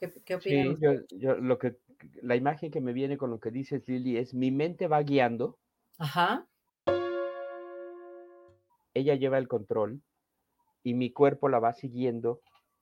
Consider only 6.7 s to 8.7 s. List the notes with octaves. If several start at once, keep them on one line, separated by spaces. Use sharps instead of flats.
F4 C#5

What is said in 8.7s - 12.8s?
Ella lleva el control y mi cuerpo la va siguiendo